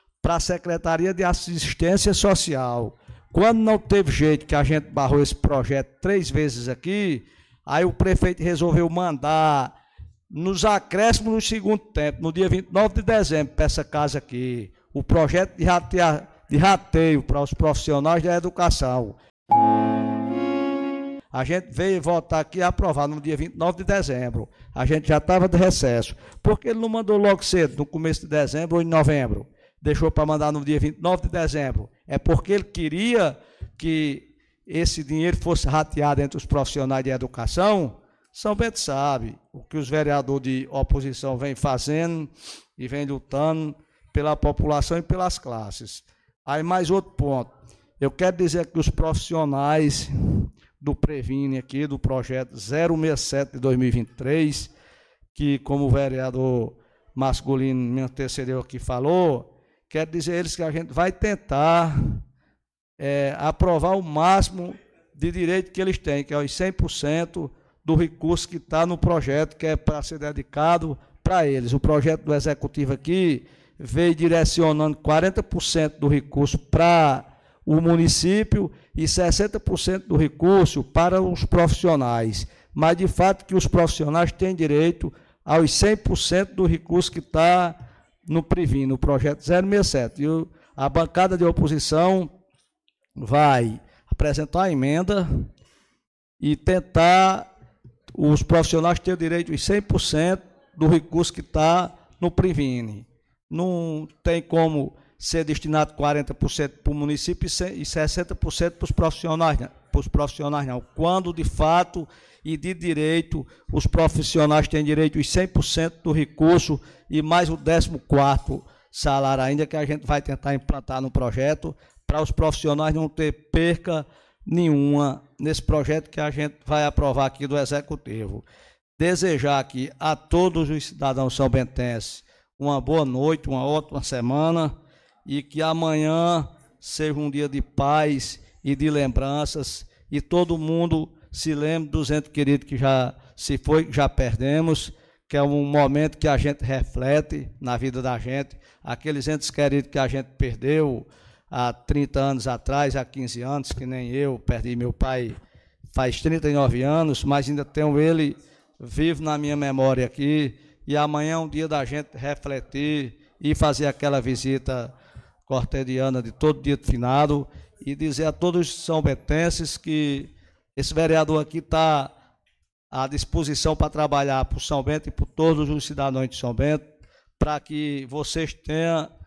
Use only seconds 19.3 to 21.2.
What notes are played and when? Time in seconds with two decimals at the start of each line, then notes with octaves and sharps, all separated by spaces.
19.51 A2 C4 G#5
20.26 C#4 F4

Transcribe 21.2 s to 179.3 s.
A gente veio votar aqui aprovar no dia 29 de dezembro. A gente já estava de recesso. Por que ele não mandou logo cedo, no começo de dezembro ou em novembro? Deixou para mandar no dia 29 de dezembro. É porque ele queria que esse dinheiro fosse rateado entre os profissionais de educação. São Bento sabe o que os vereadores de oposição vêm fazendo e vêm lutando pela população e pelas classes. Aí mais outro ponto. Eu quero dizer que os profissionais do Previne aqui, do projeto 067 de 2023, que como o vereador masculino me antecedeu aqui falou, quero dizer eles que a gente vai tentar é, aprovar o máximo de direito que eles têm, que é os 100% do recurso que está no projeto, que é para ser dedicado para eles. O projeto do Executivo aqui veio direcionando 40% do recurso para o município e 60% do recurso para os profissionais. Mas, de fato, que os profissionais têm direito aos 100% do recurso que está no Privim, no projeto 067. E a bancada de oposição vai apresentar a emenda e tentar os profissionais terem direito aos 100% do recurso que está no Privine. Não tem como ser destinado 40% para o município e 60% para os profissionais, para os profissionais não. Quando de fato e de direito os profissionais têm direito aos 100% do recurso e mais o 14 salário ainda que a gente vai tentar implantar no projeto para os profissionais não ter perca nenhuma nesse projeto que a gente vai aprovar aqui do executivo. Desejar aqui a todos os cidadãos são bentenses uma boa noite, uma ótima semana e que amanhã seja um dia de paz e de lembranças e todo mundo se lembre dos entes queridos que já se foi, já perdemos, que é um momento que a gente reflete na vida da gente, aqueles entes queridos que a gente perdeu, há 30 anos atrás, há 15 anos, que nem eu, perdi meu pai faz 39 anos, mas ainda tenho ele vivo na minha memória aqui. E amanhã é um dia da gente refletir e fazer aquela visita cortediana de todo dia de finado e dizer a todos os são betenses que esse vereador aqui está à disposição para trabalhar por São Bento e por todos os cidadãos de São Bento, para que vocês tenham